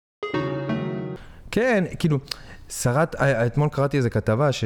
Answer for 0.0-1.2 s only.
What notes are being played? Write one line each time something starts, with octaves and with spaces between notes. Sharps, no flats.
G#4
C#3 E3 D#4 F#4
D#3 F#3 A3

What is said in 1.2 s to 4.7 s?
כן, כאילו, שרת, אתמול קראתי איזה כתבה ש...